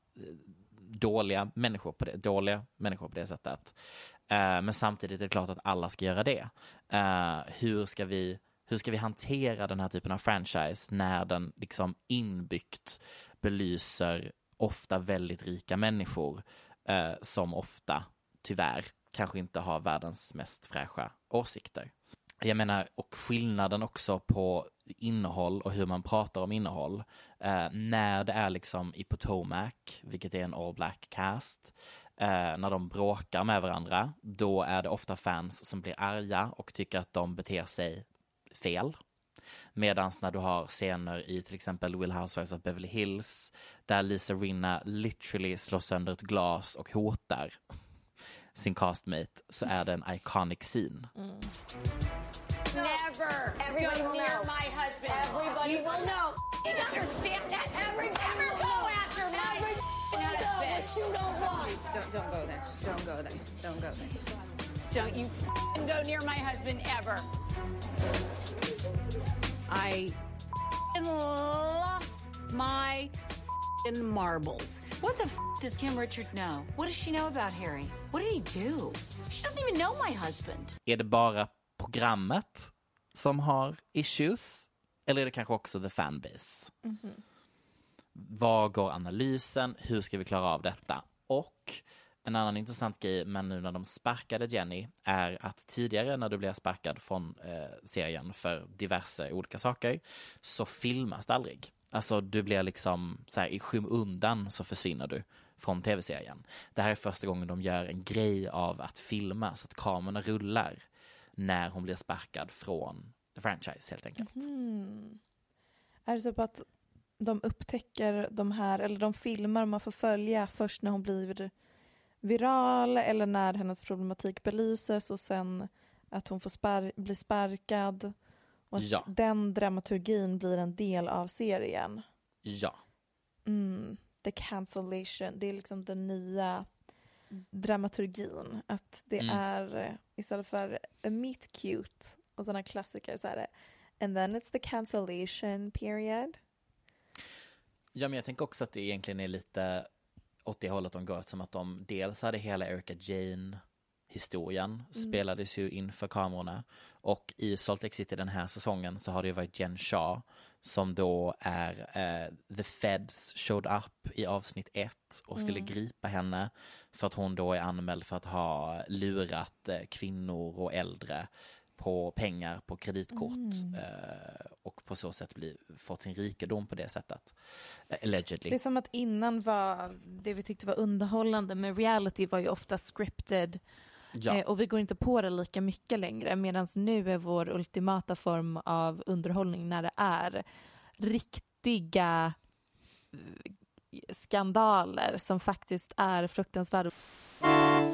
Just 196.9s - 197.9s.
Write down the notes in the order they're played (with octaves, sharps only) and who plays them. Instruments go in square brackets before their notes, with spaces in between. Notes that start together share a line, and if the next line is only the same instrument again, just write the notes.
[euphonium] D3 [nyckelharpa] E4 A5 [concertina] F#4 F5 C6